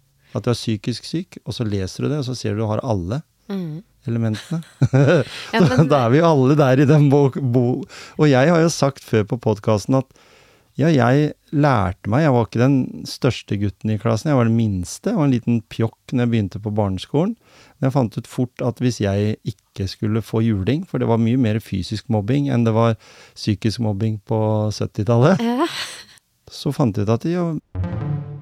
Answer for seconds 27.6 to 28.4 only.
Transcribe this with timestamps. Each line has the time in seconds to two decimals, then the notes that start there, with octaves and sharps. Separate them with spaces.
27.75 F#2
27.83 F3
27.92 A2
28.01 D3